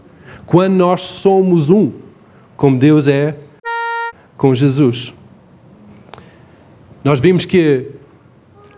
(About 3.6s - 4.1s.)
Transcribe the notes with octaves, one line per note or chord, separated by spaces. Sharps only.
A#4